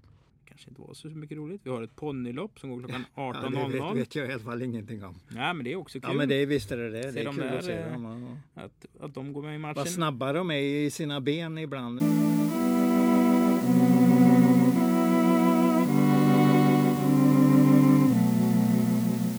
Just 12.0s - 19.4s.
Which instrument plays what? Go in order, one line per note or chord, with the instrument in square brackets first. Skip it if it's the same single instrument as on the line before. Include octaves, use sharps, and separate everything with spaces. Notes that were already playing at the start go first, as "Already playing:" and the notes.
Already playing: [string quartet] E3 A3 D4
G3 B3 E4
C3 F#3 B3
F#3 B3 E4
D3 G3 B3 F#4
D3 G3 C4
B2 F#3 A3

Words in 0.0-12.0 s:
Kanske inte var så mycket roligt. Vi har ett ponnylopp som går klockan Ja, det 18.00. vet, vet jag i alla fall ingenting om. Ja, men det är också kul Ja men det visst är det det. Det är de kul där, att se eh, dem. ja. att, att de går med i matchen. Vad snabba de är i sina ben ibland.